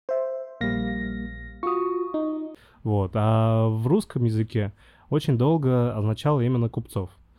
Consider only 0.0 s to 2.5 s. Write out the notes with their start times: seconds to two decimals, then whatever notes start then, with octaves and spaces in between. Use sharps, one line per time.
0.09 C5 E5
0.61 A#1 G3 A#3 F5 A#6
1.63 F4 F#4 C#6 D#6
2.14 D#4